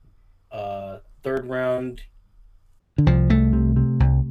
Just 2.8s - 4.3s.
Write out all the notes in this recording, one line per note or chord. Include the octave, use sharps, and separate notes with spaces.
D3
C2 F3
C2 A3
C3
C3
C2